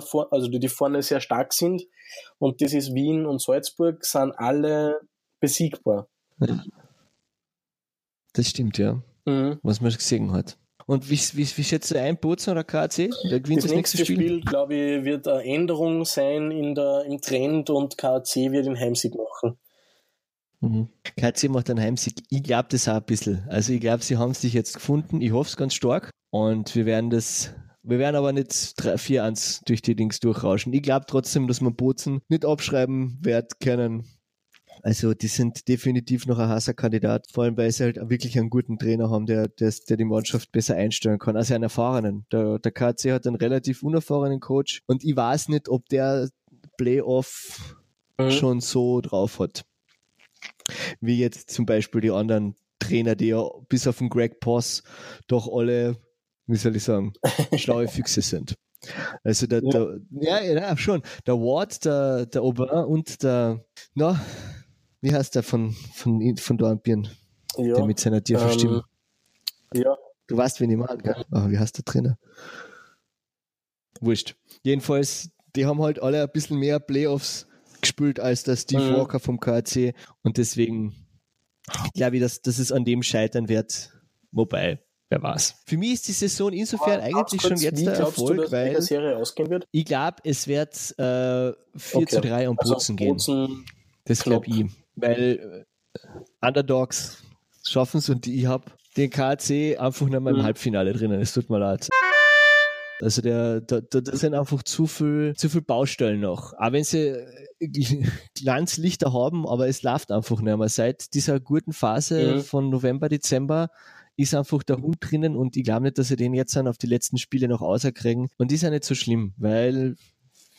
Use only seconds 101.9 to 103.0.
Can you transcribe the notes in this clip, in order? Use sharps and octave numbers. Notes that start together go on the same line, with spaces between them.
C5
F#4
D5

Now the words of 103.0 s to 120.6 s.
Also der, da, da, da sind einfach zu viel, zu viel Baustellen noch. Auch wenn sie äh, Glanzlichter haben, aber es läuft einfach nicht mehr. Seit dieser guten Phase mhm. von November, Dezember ist einfach der Hund drinnen und ich glaube nicht, dass sie den jetzt dann auf die letzten Spiele noch auserkriegen. Und die ist ja nicht so schlimm, weil